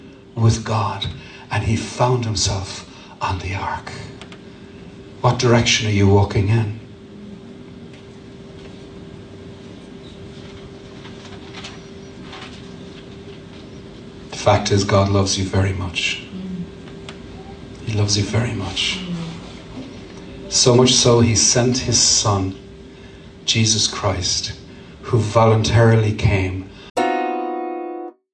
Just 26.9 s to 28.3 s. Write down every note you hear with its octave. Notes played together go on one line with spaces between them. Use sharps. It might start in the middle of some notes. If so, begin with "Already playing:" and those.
B3 C4 D#4 F4 F#4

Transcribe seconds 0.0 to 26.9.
with God, and he found himself on the ark. What direction are you walking in? The fact is, God loves you very much. He loves you very much. So much so, He sent His Son, Jesus Christ, who voluntarily came